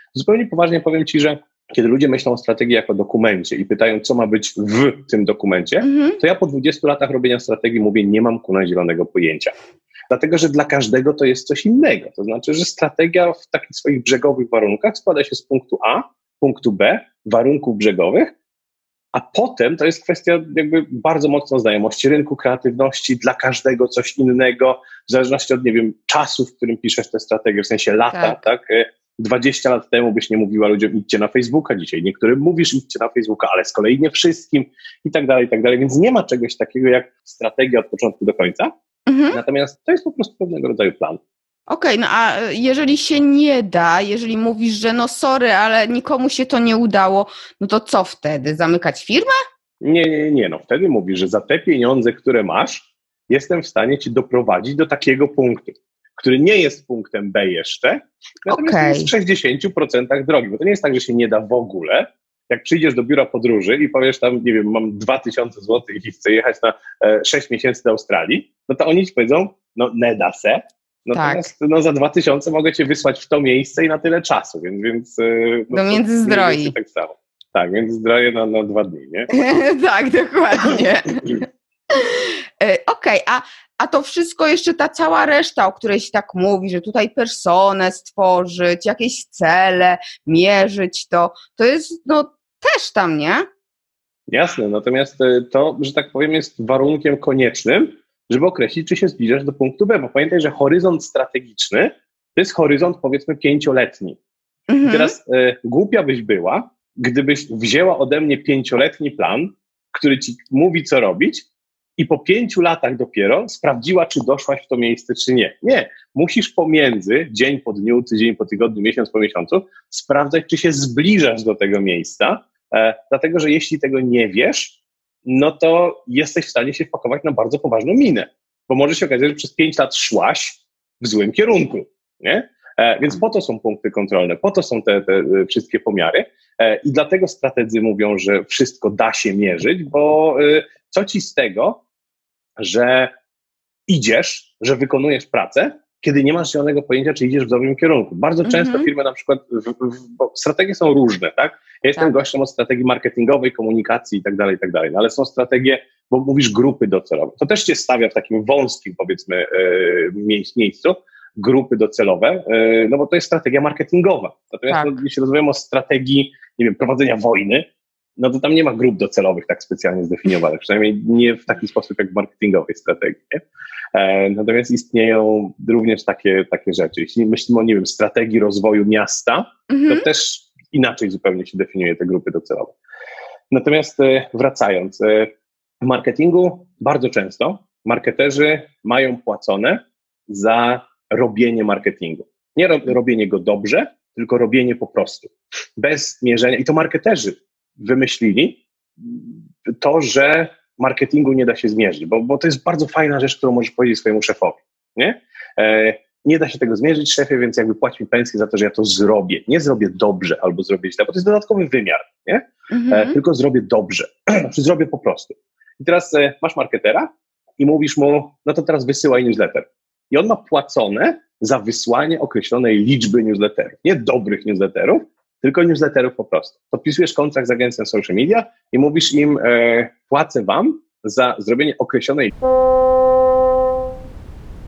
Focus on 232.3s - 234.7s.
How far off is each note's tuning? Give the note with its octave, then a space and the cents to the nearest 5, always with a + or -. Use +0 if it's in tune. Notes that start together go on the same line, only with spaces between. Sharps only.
C4 -25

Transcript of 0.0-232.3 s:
zupełnie poważnie powiem ci, że kiedy ludzie myślą o strategii jako dokumencie i pytają, co ma być w tym dokumencie, mhm. to ja po 20 latach robienia strategii mówię, nie mam kuna zielonego pojęcia. Dlatego, że dla każdego to jest coś innego. To znaczy, że strategia w takich swoich brzegowych warunkach składa się z punktu A, punktu B, warunków brzegowych, a potem to jest kwestia jakby bardzo mocno znajomości rynku, kreatywności, dla każdego coś innego, w zależności od, nie wiem, czasu, w którym piszesz tę strategię, w sensie lata, tak? tak? 20 lat temu byś nie mówiła ludziom idźcie na Facebooka, dzisiaj niektórym mówisz idźcie na Facebooka, ale z kolei nie wszystkim i tak dalej, i tak dalej, więc nie ma czegoś takiego jak strategia od początku do końca, mhm. natomiast to jest po prostu pewnego rodzaju plan. Okej, okay, no a jeżeli się nie da, jeżeli mówisz, że no sorry, ale nikomu się to nie udało, no to co wtedy? Zamykać firmę? Nie, nie, nie, no wtedy mówisz, że za te pieniądze, które masz, jestem w stanie ci doprowadzić do takiego punktu który nie jest punktem B jeszcze, natomiast okay. jest w 60% drogi, bo to nie jest tak, że się nie da w ogóle. Jak przyjdziesz do biura podróży i powiesz tam, nie wiem, mam 2000 zł i chcę jechać na 6 e, miesięcy do Australii, no to oni ci powiedzą, no nie da se, Natomiast tak. no, za 2000 mogę cię wysłać w to miejsce i na tyle czasu, więc. więc e, no, Do Międzyzdroi. Tak samo. Tak, Międzyzdroje na, na dwa dni, nie? tak, dokładnie. E, okej, okay, a a to wszystko jeszcze ta cała reszta, o której się tak mówi, że tutaj personę stworzyć, jakieś cele, mierzyć to, to jest no też tam, nie? Jasne, natomiast e, to, że tak powiem, jest warunkiem koniecznym, żeby określić, czy się zbliżasz do punktu B, bo pamiętaj, że horyzont strategiczny to jest horyzont powiedzmy pięcioletni. Mhm. I teraz e, głupia byś była, gdybyś wzięła ode mnie pięcioletni plan, który ci mówi, co robić, i po pięciu latach dopiero sprawdziła, czy doszłaś w to miejsce, czy nie. Nie. Musisz pomiędzy, dzień po dniu, tydzień po tygodniu, miesiąc po miesiącu, sprawdzać, czy się zbliżasz do tego miejsca, e, dlatego że jeśli tego nie wiesz, no to jesteś w stanie się wpakować na bardzo poważną minę, bo może się okazać, że przez pięć lat szłaś w złym kierunku, nie? E, więc po to są punkty kontrolne, po to są te, te e, wszystkie pomiary e, i dlatego strategzy mówią, że wszystko da się mierzyć, bo co ci z tego, że idziesz, że wykonujesz pracę, kiedy nie masz zielonego pojęcia, czy idziesz w dobrym kierunku. Bardzo mm -hmm. często firmy na przykład, w, w, bo strategie są różne, tak? Ja jestem tak. gościem od strategii marketingowej, komunikacji i tak dalej, i tak dalej, no, ale są strategie, bo mówisz grupy docelowe. To też cię stawia w takim wąskim, powiedzmy, e, miejscu, grupy docelowe, e, no bo to jest strategia marketingowa. Natomiast tak. no, jeśli rozmawiamy o strategii, nie wiem, prowadzenia wojny, no to tam nie ma grup docelowych tak specjalnie zdefiniowanych, przynajmniej nie w taki sposób jak w marketingowej strategii. E, natomiast istnieją również takie, takie rzeczy. Jeśli myślimy o, nie wiem, strategii rozwoju miasta, mhm. to też inaczej zupełnie się definiuje te grupy docelowe. Natomiast e, wracając, e, w marketingu bardzo często marketerzy mają płacone za robienie marketingu. Nie robienie go dobrze, tylko robienie po prostu. Bez mierzenia. I to marketerzy wymyślili to, że marketingu nie da się zmierzyć, bo, bo to jest bardzo fajna rzecz, którą możesz powiedzieć swojemu szefowi. Nie? E, nie da się tego zmierzyć, szefie, więc jakby płać mi pensję za to, że ja to zrobię. Nie zrobię dobrze albo zrobię źle, bo to jest dodatkowy wymiar, nie? E, mhm. tylko zrobię dobrze, czy zrobię po prostu. I teraz e, masz marketera i mówisz mu, no to teraz wysyłaj newsletter. I on ma płacone za wysłanie określonej liczby newsletterów. Nie dobrych newsletterów, tylko newsletterów po prostu. Podpisujesz kontrakt z agencją social media i mówisz im, e, płacę wam za zrobienie określonej